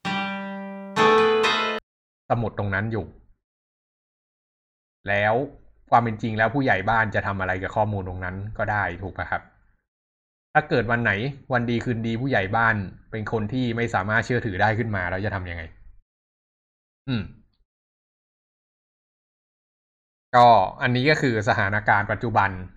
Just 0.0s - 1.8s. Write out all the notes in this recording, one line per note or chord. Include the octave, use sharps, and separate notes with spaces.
G3 G4
A3 B3 G#4 A4 G5
B4
F4 A4 B4 C5 D#5 E5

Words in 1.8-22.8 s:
สมุดตรงนั้นอยู่แล้วความเป็นจริงแล้วผู้ใหญ่บ้านจะทำอะไรกับข้อมูลตรงนั้นก็ได้ถูกไหมครับถ้าเกิดวันไหนวันดีคืนดีผู้ใหญ่บ้านเป็นคนที่ไม่สามารถเชื่อถือได้ขึ้นมาเราจะทำยังไงอืมก็อันนี้ก็คือสถานการณ์ปัจจุบัน